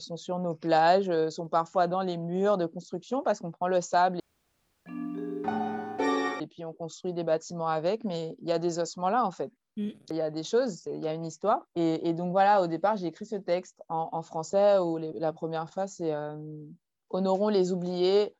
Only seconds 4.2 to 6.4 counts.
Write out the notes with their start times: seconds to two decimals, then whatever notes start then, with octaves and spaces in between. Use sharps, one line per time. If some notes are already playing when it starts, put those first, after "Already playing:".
4.86 F3 B3 D4
5.15 G4 G#4
5.44 A2 F#5
5.99 C#4 F#4 A4 D6 A#6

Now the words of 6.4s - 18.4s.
et puis on construit des bâtiments avec, mais il y a des ossements là, en fait. Mm. Il y a des choses, il y a une histoire. Et, donc, voilà, au départ, j'ai écrit ce texte en, français où la première fois, c'est... Euh, Honorons les oubliés